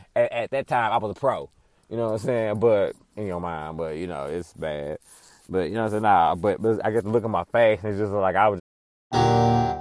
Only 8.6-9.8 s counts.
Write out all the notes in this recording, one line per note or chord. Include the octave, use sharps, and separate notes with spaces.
D#2 A#2 D3 F#3 G5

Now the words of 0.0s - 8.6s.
at, at, that time I was a pro. You know what I'm saying? But in your mind, but you know, it's bad. But you know what I'm saying? Nah. But, but I get to look at my face and it's just like I was